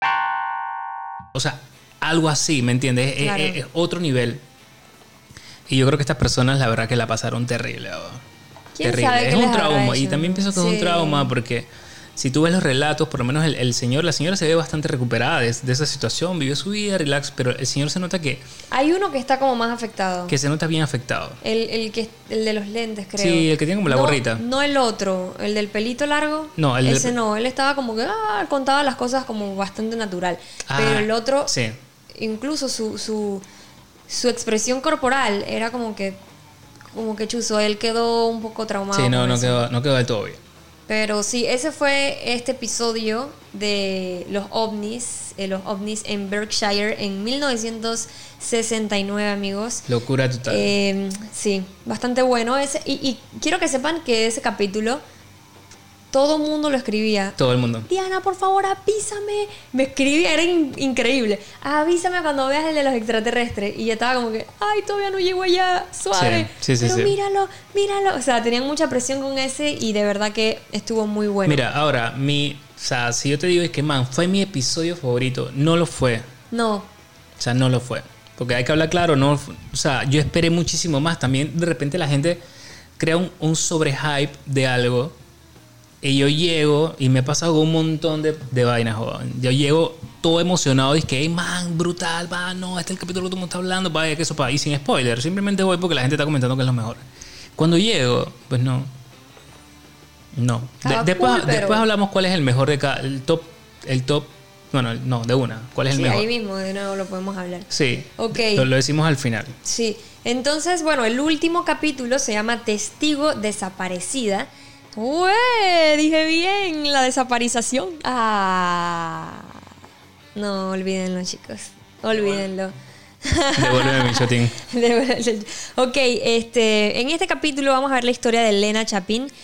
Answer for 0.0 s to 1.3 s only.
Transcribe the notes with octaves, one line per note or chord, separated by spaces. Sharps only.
G5 A5 A#5 C6 C#6 F#6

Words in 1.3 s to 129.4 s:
O sea, algo así, ¿me entiendes? Es- Claro. Es, es otro nivel. Y yo creo que estas personas, la verdad, que la pasaron terrible. ¿verdad? ¿Quién terrible. sabe es un trauma. Y también pienso que es un trauma porque si tú ves los relatos, por lo menos el, el señor, la señora se ve bastante recuperada de, de esa situación, vivió su vida, relax, pero el señor se nota que, Hay uno que está como más afectado. que se nota bien afectado. El, el, que, el de los lentes, creo. Sí, el que tiene como la no, gorrita. No el otro, el del pelito largo. No, el del- Ese no, él estaba como que ah, contaba las cosas como bastante natural. Ah, Pero el otro, sí. incluso su, su, su expresión corporal era como que como que chuzo, él quedó un poco traumado. Sí, no, no eso. quedó, no quedó del todo bien. Pero sí, ese fue este episodio de los ovnis, eh, los ovnis en Berkshire en 1969, amigos. Locura total. Eh, sí, bastante bueno. Ese, y, y quiero que sepan que ese capítulo todo el mundo lo escribía. Todo el mundo. Diana, por favor, avísame. Me escribía, era in- increíble. Avísame cuando veas el de los extraterrestres. Y yo estaba como que, ay, todavía no llego allá, suave. Sí, sí, sí, Pero míralo, míralo. O sea, tenían mucha presión con ese y de verdad que estuvo muy bueno. Mira, ahora, mi. O sea, si yo te digo que, man, fue mi episodio favorito, no lo fue. No, O sea, no lo fue. Porque hay que hablar claro, no. O sea, yo esperé muchísimo más. También de repente la gente crea un, un sobrehype de algo. Y yo llego y me he pasado un montón de, de vainas, joven. Yo llego todo emocionado que, hey, man, brutal, va, no, este es el capítulo que todo el mundo está hablando, vaya, que eso, pa. Y sin spoiler, simplemente voy porque la gente está comentando que es lo mejor. Cuando llego, pues no. No. De- después, cool, pero- después hablamos cuál es el mejor de cada. El top. El top. Bueno, el- no, de una. ¿Cuál es el sí, mejor? ahí mismo de nuevo lo podemos hablar. Sí. Ok. Lo, lo decimos al final. Sí, entonces, bueno, el último capítulo se llama Testigo Desaparecida. ¡Ué! Dije bien, la desaparización. Ah. No, olvídenlo, chicos. Olvídenlo. Devuélveme mi shotín. De- ok, este, en este capítulo vamos a ver la historia de Lena Chapin,